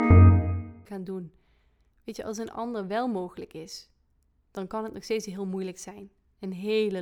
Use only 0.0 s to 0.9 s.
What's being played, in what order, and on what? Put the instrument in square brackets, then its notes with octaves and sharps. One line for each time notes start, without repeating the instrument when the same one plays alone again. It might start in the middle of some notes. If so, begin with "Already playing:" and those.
Already playing: [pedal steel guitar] A#3 D#4 G#4
[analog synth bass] F#2